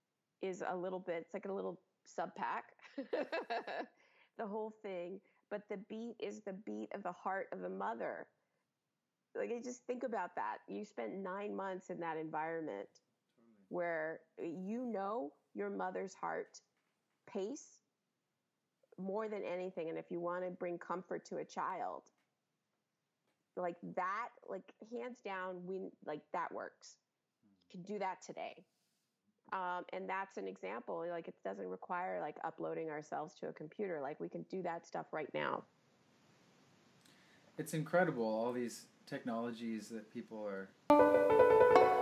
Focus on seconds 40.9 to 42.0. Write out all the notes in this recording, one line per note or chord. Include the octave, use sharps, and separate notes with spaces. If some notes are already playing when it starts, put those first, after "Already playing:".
Already playing: D4
B4
B4
A4
B4
A4
B4
F#4 A4
B4